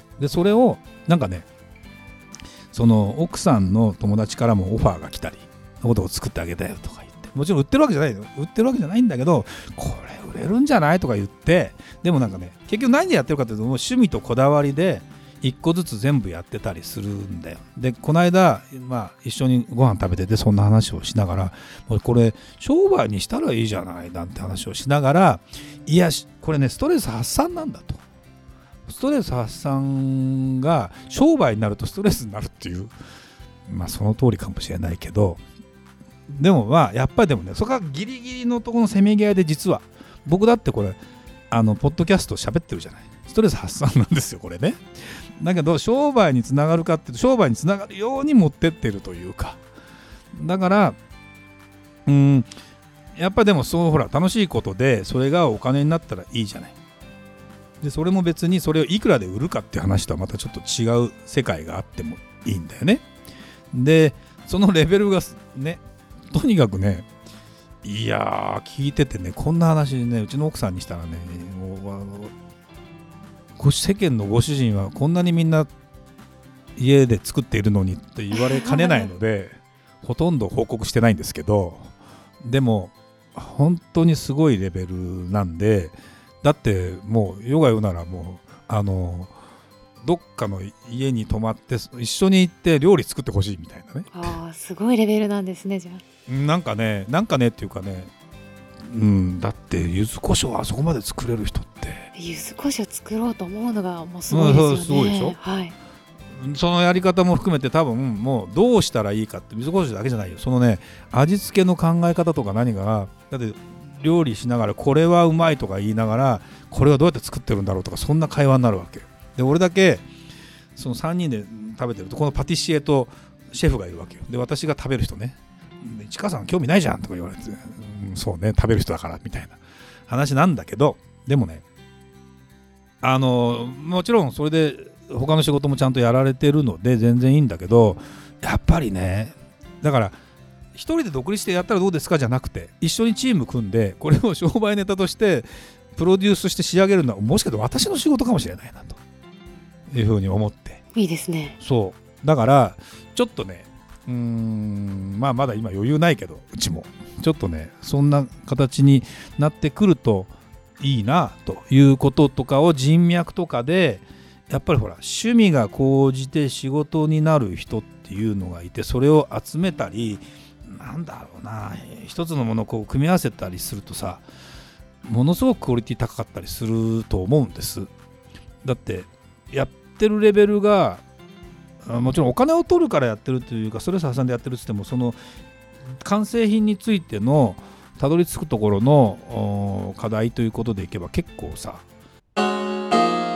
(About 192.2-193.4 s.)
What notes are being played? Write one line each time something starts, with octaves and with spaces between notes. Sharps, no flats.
G#3 C#4 F#4 C#5
F3 A#3 D#4 G#4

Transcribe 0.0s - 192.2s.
でそれをなんかねその奥さんの友達からもオファーが来たりのことを作ってあげたよとか言ってもちろん売ってるわけじゃないよ売ってるわけじゃないんだけどこれ売れるんじゃないとか言ってでもなんかね結局何でやってるかっていうともう趣味とこだわりで一個ずつ全部やってたりするんだよ。で、この間、まあ、一緒にご飯食べてて、そんな話をしながら、もうこれ、商売にしたらいいじゃないなんて話をしながら、いや、これね、ストレス発散なんだと。ストレス発散が商売になるとストレスになるっていう、まあ、その通りかもしれないけど、でもまあ、やっぱりでもね、そこはギリギリのところのせめぎ合いで、実は、僕だってこれ、あの、ポッドキャスト喋ってるじゃない。ストレス発散なんですよ、これね。だけど商売につながるかっていうと商売につながるように持ってってるというかだからうんやっぱでもそうほら楽しいことでそれがお金になったらいいじゃないでそれも別にそれをいくらで売るかって話とはまたちょっと違う世界があってもいいんだよね。でそのレベルがねとにかくねいやー聞いててねこんな話ねうちの奥さんにしたらねもう世間のご主人はこんなにみんな家で作っているのにって言われかねないのでほとんど報告してないんですけどでも本当にすごいレベルなんでだってもうヨガ言うならもうあのどっかの家に泊まって一緒に行って料理作ってほしいみたいなね。ああすごいレベルなんですねじゃあ。なんかねなんかねっていうかね。うんだって柚子胡椒あそこまで作れる人って。柚子胡椒作ろうと思うのがもうすごいですよね、うん、すごいでしょ、はい、そのやり方も含めて多分もうどうしたらいいかって柚子胡椒だけじゃないよ。そのね味付けの考え方とか何かだって料理しながらこれはうまいとか言いながらこれはどうやって作ってるんだろうとかそんな会話になるわけ。で俺だけ その3人で 食べてるとこのパティシエとシェフがいるわけよ。で私が食べる人ね。市川さん興味ないじゃんとか言われてうんそうね食べる人だからみたいな。話なんだけどでもねあのもちろんそれで他の仕事もちゃんとやられてるので全然いいんだけどやっぱりねだから一人で独立してやったらどうですかじゃなくて一緒にチーム組んでこれを商売ネタとしてプロデュースして仕上げるのはもしかして私の仕事かもしれないなというふうに思って。いいですね。そう。だからちょっとねうーんまあまだ今余裕ないけどうちも。ちょっとねそんな形になってくるといいなということとかを人脈とかでやっぱりほら趣味が高じて仕事になる人っていうのがいてそれを集めたりなんだろうな。一つのものをこう組み合わせたりするとさものすごくクオリティ高かったりすると思うんです。だってやってるレベルがもちろんお金を取るからやってるというかストレス発散でやってるっつってもその完成品についてのたどり着くところの課題ということでいけば結構さ